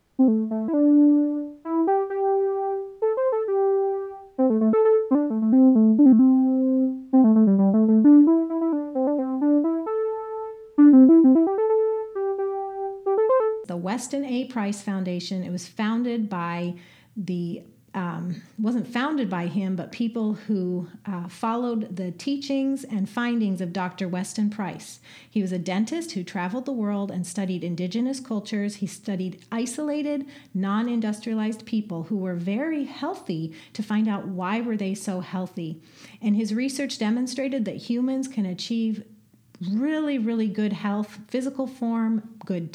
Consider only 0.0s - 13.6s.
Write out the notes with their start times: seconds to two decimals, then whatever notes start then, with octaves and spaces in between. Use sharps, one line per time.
0.19 C4
0.28 A3
0.51 A3
0.68 E4
0.73 D4
1.65 E4
1.87 G4
2.10 G4
3.02 A4
3.17 C5
3.32 A4
3.48 G4
4.38 C4
4.50 A3
4.61 A3
4.73 A4
4.85 A4
5.11 C4
5.15 D4
5.30 A3
5.42 A3
5.53 C4
5.75 A3
5.99 D4
6.06 C4
6.12 A3
6.19 C4
7.13 C4
7.24 A3
7.36 A3
7.47 G3
7.59 G3
7.74 A3
7.88 A3
8.04 D4
8.27 E4
8.50 E4
8.61 E4
8.73 D4
8.95 C4
9.07 D4
9.18 C4
9.41 D4
9.64 E4
9.86 A4
10.78 D4
10.93 C4
11.09 E4
11.24 C4
11.35 E4
11.47 G4
11.58 A4
11.69 A4
12.15 G4
12.38 G4
13.06 G4
13.18 A4
13.29 C5
13.40 A4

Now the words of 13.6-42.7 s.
the Weston A. Price Foundation. It was founded by the um, wasn't founded by him, but people who uh, followed the teachings and findings of Dr. Weston Price. He was a dentist who traveled the world and studied indigenous cultures. He studied isolated, non-industrialized people who were very healthy to find out why were they so healthy. And his research demonstrated that humans can achieve really, really good health, physical form, good